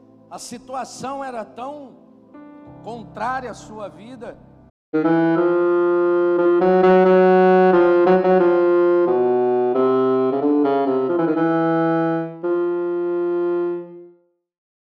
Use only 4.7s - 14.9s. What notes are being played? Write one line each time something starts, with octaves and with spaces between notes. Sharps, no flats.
D#3
E3
F3
F3
F#3
F#3
F#3
F3
F#3
F#3
F3
B2
C3
C#3
D3
C#3
C3
F3
E3
D#3
E3
F3